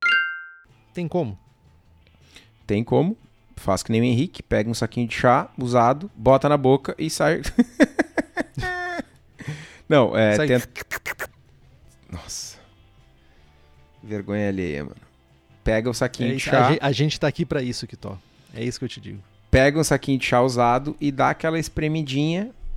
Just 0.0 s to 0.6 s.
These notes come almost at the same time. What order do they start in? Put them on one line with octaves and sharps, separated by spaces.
F6 C7 F7 G6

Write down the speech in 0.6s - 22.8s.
Tem como? Tem como. Faz que nem o Henrique, pega um saquinho de chá usado, bota na boca e sai. Não, é. Sai. Tenta... Nossa. Vergonha alheia, mano. Pega o saquinho É de chá. a, gente, a gente tá aqui pra isso, Kitó. É isso que eu te digo. pega um saquinho de chá usado e dá aquela espremidinha